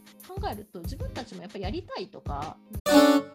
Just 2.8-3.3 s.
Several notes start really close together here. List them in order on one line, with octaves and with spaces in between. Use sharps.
D5 F#4 D4 C#4 A4